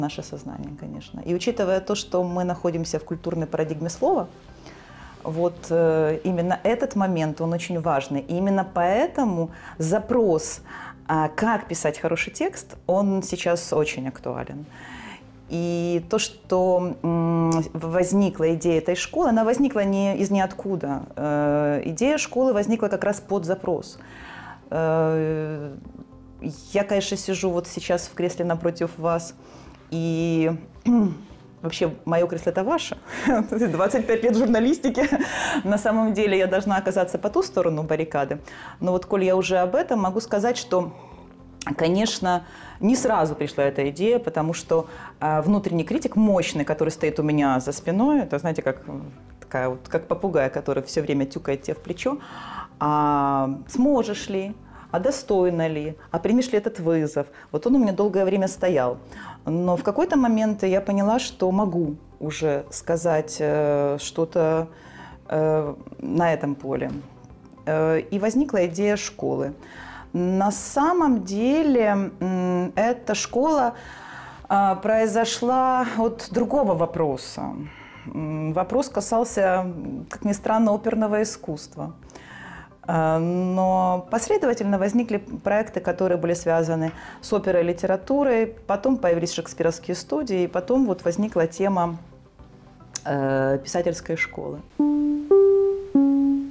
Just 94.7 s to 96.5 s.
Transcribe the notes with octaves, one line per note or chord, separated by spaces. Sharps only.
D4
G4
C#4